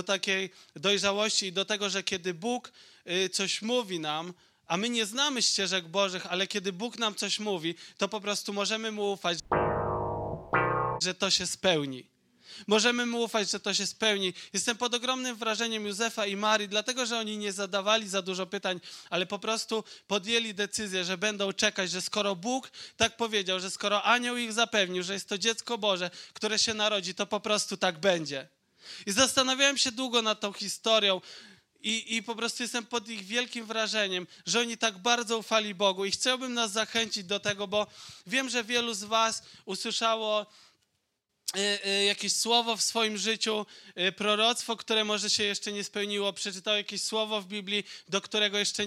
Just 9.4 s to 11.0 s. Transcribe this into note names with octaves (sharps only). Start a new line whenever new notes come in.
G#1 D2 G#2 E3 F3
B1 D#3 F3 G4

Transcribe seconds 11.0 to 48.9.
że to się spełni. Możemy mu ufać, że to się spełni. Jestem pod ogromnym wrażeniem Józefa i Marii, dlatego że oni nie zadawali za dużo pytań, ale po prostu podjęli decyzję, że będą czekać, że skoro Bóg tak powiedział, że skoro anioł ich zapewnił, że jest to dziecko Boże, które się narodzi, to po prostu tak będzie. I zastanawiałem się długo nad tą historią. I, I po prostu jestem pod ich wielkim wrażeniem, że oni tak bardzo ufali Bogu. I chciałbym nas zachęcić do tego, bo wiem, że wielu z Was usłyszało E, e, jakieś słowo w swoim życiu, e, proroctwo, które może się jeszcze nie spełniło, przeczytał jakieś słowo w Biblii, do którego jeszcze